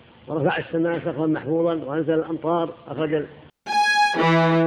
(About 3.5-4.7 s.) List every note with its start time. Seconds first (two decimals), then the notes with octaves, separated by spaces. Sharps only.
3.69 G#5
4.18 E3